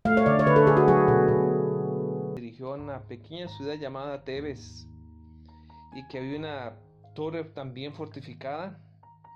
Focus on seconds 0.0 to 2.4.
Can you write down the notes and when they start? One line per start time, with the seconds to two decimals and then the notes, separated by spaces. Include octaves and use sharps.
0.05 A3 F5
0.17 C#5
0.26 D3 D5
0.39 C#5
0.46 D3 B4
0.56 A4
0.67 D3 G#4
0.77 F#4
0.88 F#3 G#4
1.08 B2
1.28 B2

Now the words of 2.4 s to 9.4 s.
dirigió a una pequeña ciudad llamada Tebes y que había una torre también fortificada,